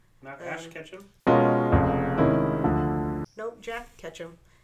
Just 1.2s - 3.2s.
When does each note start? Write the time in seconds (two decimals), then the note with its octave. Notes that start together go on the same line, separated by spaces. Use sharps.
1.27 B2 G#3 C#4 F4 A#4
1.72 F1 F2 C#3
2.18 C3 D#3 G#3 C#4 E4
2.64 D2 D3 F3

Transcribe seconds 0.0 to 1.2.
Not Ash um, Ketchum.